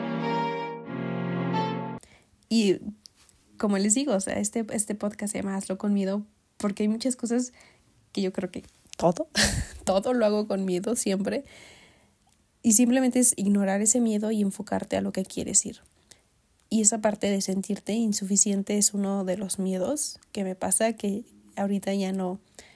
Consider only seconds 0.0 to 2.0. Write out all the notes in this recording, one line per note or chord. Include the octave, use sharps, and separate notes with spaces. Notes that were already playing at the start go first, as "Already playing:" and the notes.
Already playing: E3 G3 A#3 C#4
A#4
C3 F3 A#3 C#4
A4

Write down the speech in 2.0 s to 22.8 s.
Y como les digo, o sea, este, este podcast se llama Hazlo con miedo porque hay muchas cosas que yo creo que todo, todo lo hago con miedo siempre. Y simplemente es ignorar ese miedo y enfocarte a lo que quieres ir. Y esa parte de sentirte insuficiente es uno de los miedos que me pasa que ahorita ya no